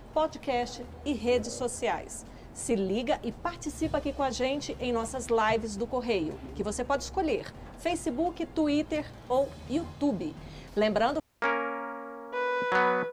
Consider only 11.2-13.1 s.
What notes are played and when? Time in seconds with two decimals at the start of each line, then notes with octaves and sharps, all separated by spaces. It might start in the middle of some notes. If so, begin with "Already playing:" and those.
11.42 A#3 C#4 A#4
12.33 B4
12.72 F#3 B3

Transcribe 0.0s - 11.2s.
podcast e redes sociais. Se liga e participa aqui com a gente em nossas lives do Correio, que você pode escolher Facebook, Twitter ou YouTube. Lembrando